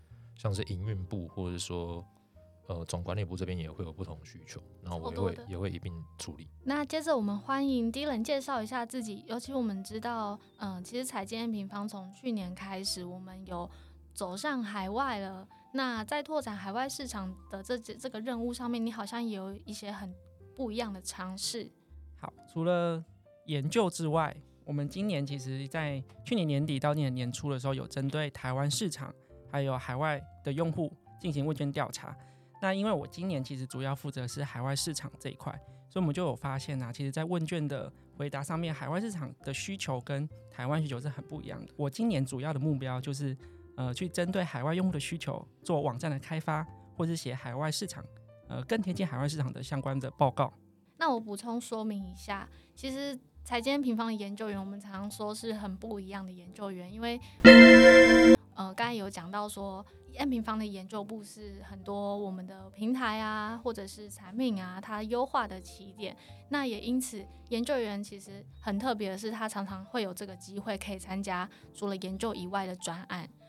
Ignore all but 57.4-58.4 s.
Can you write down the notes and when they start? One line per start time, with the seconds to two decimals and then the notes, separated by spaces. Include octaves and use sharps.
57.45 A#3 E4 C5 A6 C7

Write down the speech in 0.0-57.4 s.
像是营运部或者说。呃，总管理部这边也会有不同需求，然后我也会也会一并处理。那接着我们欢迎 Dylan 介绍一下自己，尤其我们知道，嗯，其实彩建平方从去年开始，我们有 走上海外了。那在拓展海外市场的这这个任务上面，你好像也有一些很不一样的尝试。好，除了研究之外，我们今年其实在去年年底到今年年初的时候，有针对台湾市场还有海外的用户进行问卷调查。那因为我今年其实主要负责是海外市场这一块，所以我们就有发现啊，其实，在问卷的回答上面，海外市场的需求跟台湾需求是很不一样的。我今年主要的目标就是呃，去针对海外用户的需求做网站的开发，或是写海外市场呃更贴近海外市场的相关的报告。那我补充说明一下，其实财经平方的研究员，我们常常说是很不一样的研究员，因为